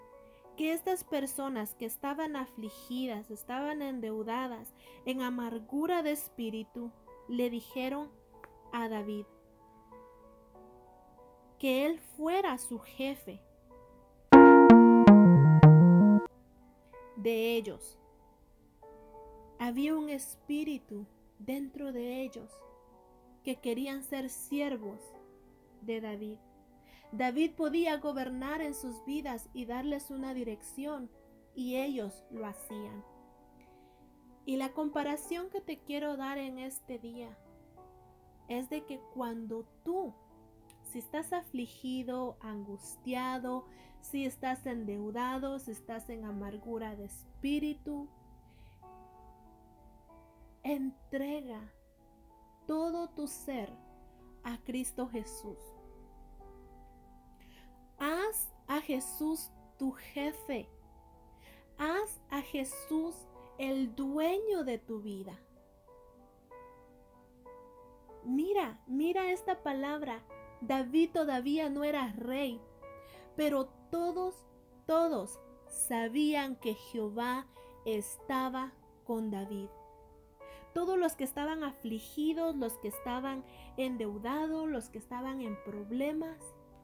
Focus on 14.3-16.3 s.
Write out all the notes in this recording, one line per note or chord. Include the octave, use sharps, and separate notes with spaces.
C#4 F4 A#4
A#3
G#3
F3
C#3
D#3
D#3
F3
G#3